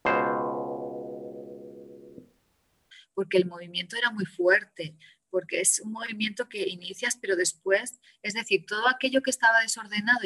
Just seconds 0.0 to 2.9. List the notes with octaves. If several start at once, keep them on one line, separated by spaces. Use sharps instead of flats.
C#2 B2 C5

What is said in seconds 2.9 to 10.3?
porque el movimiento era muy fuerte, porque es un movimiento que inicias, pero después, es decir, todo aquello que estaba desordenado,